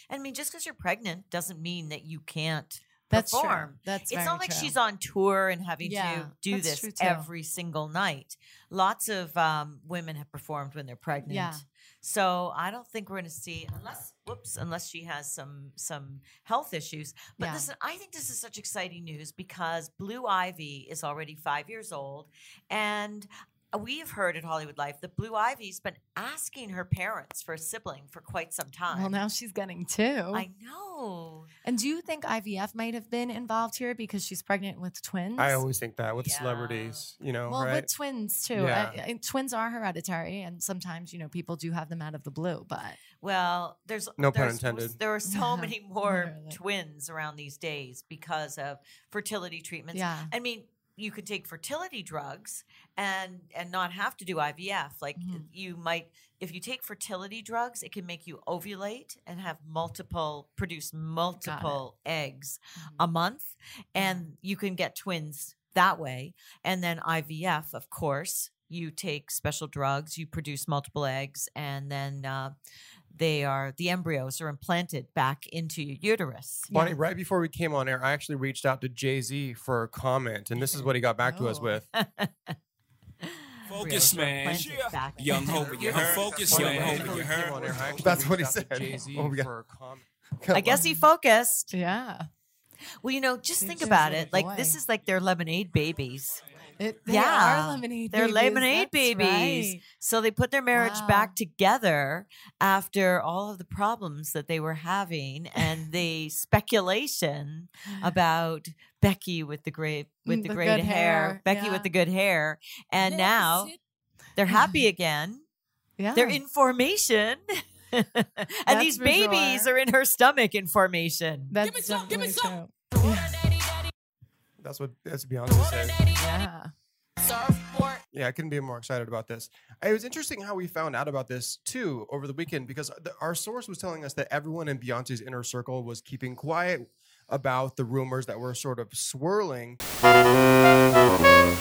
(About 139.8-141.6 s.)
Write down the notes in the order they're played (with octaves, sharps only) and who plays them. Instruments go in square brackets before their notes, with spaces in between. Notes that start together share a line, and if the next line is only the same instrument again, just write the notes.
[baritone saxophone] B2 [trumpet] F5
[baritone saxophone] B2
B2
C3
[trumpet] F5
[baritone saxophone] B2 [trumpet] E5
[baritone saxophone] F#2
E2
[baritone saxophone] F2 [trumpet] C#5